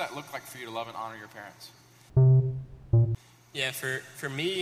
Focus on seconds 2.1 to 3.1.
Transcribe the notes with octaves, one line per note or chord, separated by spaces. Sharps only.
C3
A#2